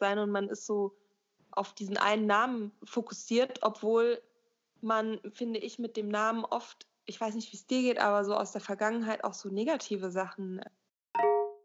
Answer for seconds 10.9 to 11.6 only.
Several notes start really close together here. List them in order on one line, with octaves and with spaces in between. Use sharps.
A#5 F5 G#4